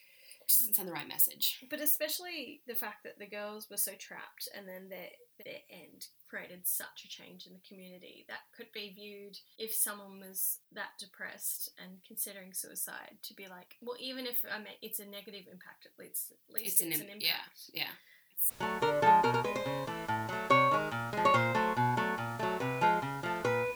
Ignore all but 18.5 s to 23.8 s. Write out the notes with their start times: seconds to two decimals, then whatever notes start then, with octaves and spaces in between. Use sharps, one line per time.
18.60 F#3 A3
18.82 D3 A#4
19.02 F3 G#3 A4
19.23 B2 A#4
19.34 A#4
19.44 G#3 B4
19.56 C5
19.66 C#3
19.87 E3 A3
20.08 A2
20.29 F#3 A3
20.50 C3 C#5
20.71 D#3 G#3
20.91 A#2
21.13 F3 G#3
21.25 C#5
21.34 A#2 C5
21.55 F#3 A3
21.77 B2
21.97 F#3 A3
22.18 A#2
22.39 F#3 A3
22.60 C3 B4
22.81 F3 G#3
23.02 C#3
23.23 F3 A3
23.44 A#2 B4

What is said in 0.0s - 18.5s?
just doesn't send the right message But especially the fact that the girls were so trapped, and then their their end created such a change in the community that could be viewed if someone was that depressed and considering suicide to be like, well, even if I mean, it's a negative impact, at least at least it's, an, im- impact. yeah